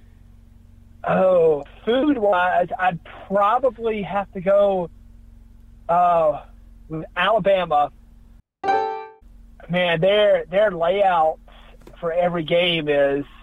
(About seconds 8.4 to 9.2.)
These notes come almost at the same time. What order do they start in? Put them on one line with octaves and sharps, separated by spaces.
G4 G5 A4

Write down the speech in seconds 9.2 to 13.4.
Man, their their layouts for every game is